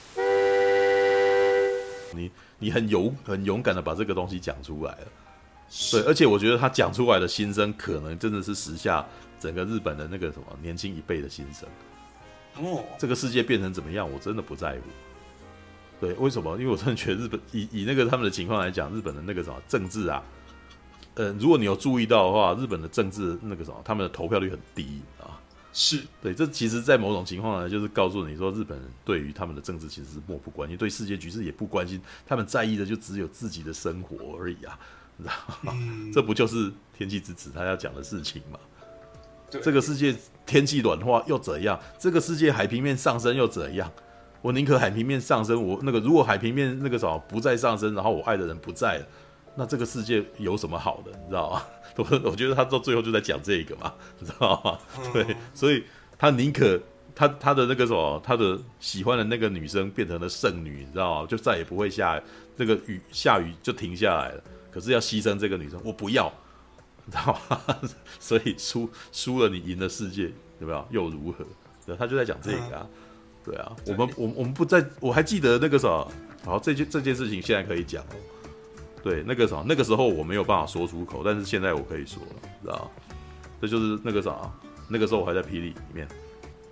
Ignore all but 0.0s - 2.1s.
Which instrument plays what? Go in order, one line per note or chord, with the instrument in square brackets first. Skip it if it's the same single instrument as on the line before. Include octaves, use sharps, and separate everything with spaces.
[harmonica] G4 B4